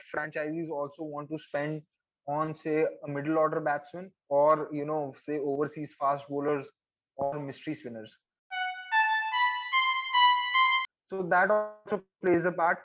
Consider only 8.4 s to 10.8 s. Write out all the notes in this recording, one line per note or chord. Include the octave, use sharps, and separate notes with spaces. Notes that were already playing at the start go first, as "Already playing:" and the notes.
F#5
A5
B5
C6
B5
C6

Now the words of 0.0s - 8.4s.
franchisees also want to spend on say a middle order batsman or you know say overseas fast bowlers or mystery spinners.